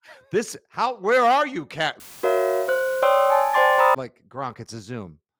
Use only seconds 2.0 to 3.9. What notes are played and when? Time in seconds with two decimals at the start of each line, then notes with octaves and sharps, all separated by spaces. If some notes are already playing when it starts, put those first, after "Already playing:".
2.23 F#4 A#4 C#5 E5 F5
2.68 C5 F#6
3.02 C#5 D5 G5 C6 D#6 E6
3.30 G#5 A5
3.54 C5 D5 G5 C6 D6 A6
3.78 C5 A#5 B5 D#6 E6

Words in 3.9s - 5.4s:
Like Gronk, it's a Zoom.